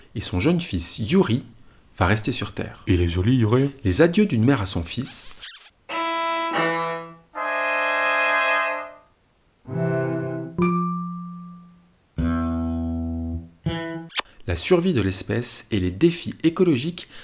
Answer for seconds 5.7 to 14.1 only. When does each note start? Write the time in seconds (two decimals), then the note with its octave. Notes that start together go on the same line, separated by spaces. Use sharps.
5.89 E4
6.53 E3
7.36 D4 C5 D#5 E5 G#5
9.69 C3 E3
10.59 F3 D6
12.18 E2
13.66 E3